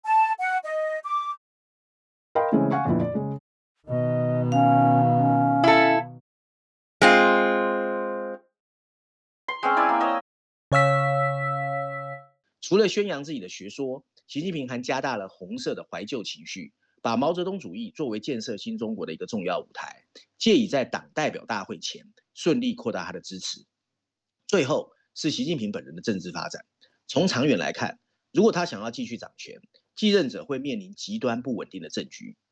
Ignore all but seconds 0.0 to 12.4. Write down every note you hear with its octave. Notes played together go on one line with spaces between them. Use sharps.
A5
F#5
D#5
D6
A#4 D#5 F5 G5 B5 C6
C#3 E3 G#3 A3 C4 C#4
F5 F#5 G#5 C#6
F2 A#2 D3 F3 B3 E4
D5
C#3 G#3
B2 D#3 D#5
C#4 F5
C#4
E4 A4
G#3 C4 F4
C6
G#3 C4 C#4
E4 D5 G#5 A5
A#3
C#5 D#5 E6
C#3 C#5 F5 E6 B6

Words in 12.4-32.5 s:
除了宣扬自己的学说，习近平还加大了红色的怀旧情绪，把毛泽东主义作为建设新中国的一个重要舞台，借以在党代表大会前顺利扩大他的支持。最后，是习近平本人的政治发展。从长远来看，如果他想要继续掌权，继任者会面临极端不稳定的政局。